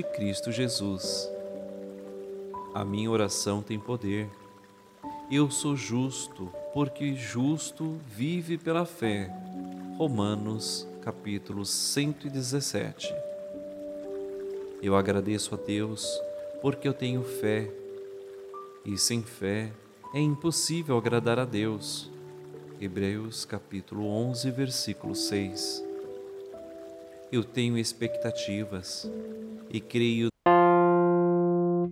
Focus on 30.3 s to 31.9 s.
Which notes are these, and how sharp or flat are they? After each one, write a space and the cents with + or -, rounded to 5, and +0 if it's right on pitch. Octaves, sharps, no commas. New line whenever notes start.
F3 +0 F4 +0